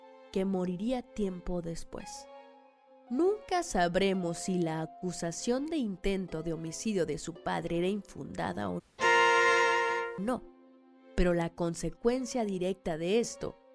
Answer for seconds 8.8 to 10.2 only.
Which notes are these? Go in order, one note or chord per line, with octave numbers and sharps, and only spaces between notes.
F4 A#4 C5 A#5